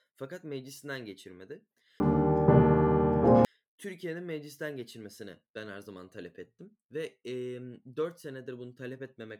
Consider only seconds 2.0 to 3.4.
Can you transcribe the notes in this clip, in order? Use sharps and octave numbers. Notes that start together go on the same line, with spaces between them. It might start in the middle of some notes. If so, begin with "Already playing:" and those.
Already playing: D#2 D3 G3 D4
D#2 D3 G3 D4
A#2 G#3 C4 F4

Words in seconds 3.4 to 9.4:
Türkiye'nin meclisten geçirmesini ben her zaman talep ettim ve, emm, 4 senedir bunu talep etmeme